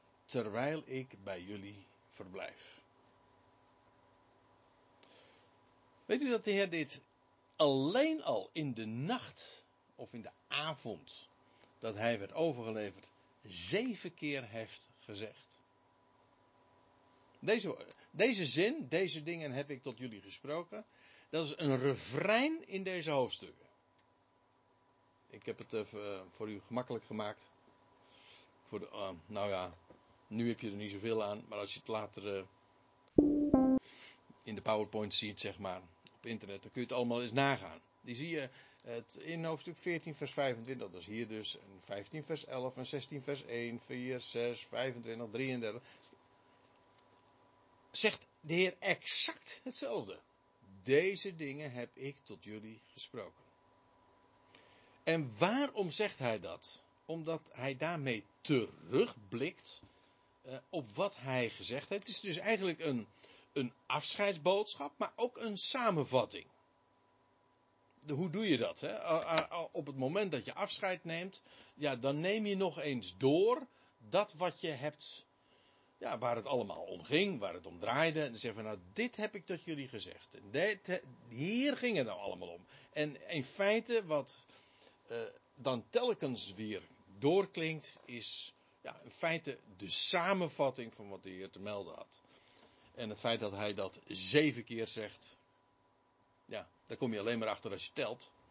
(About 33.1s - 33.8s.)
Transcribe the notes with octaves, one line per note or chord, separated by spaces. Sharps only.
D4
C4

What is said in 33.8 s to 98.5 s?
in de PowerPoint ziet, zeg maar, op internet, dan kun je het allemaal eens nagaan. Die zie je het in hoofdstuk 14, vers 25. Dat is hier dus. En 15, vers 11. En 16, vers 1, 4, 6, 25, 33. Zegt de Heer exact hetzelfde. Deze dingen heb ik tot jullie gesproken. En waarom zegt hij dat? Omdat hij daarmee terugblikt uh, op wat hij gezegd heeft. Het is dus eigenlijk een, een afscheidsboodschap, maar ook een samenvatting. De, hoe doe je dat? Hè? Op het moment dat je afscheid neemt, ja, dan neem je nog eens door dat wat je hebt, ja, waar het allemaal om ging, waar het om draaide. En dan zeggen van, nou, dit heb ik tot jullie gezegd. Dit, hier ging het nou allemaal om. En in feite, wat uh, dan telkens weer doorklinkt, is ja, in feite de samenvatting van wat de Heer te melden had. En het feit dat hij dat zeven keer zegt, ja, daar kom je alleen maar achter als je telt.